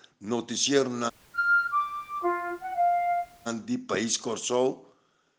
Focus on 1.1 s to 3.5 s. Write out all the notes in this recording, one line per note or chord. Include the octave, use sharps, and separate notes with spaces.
F6
D6
F4
F#5
F5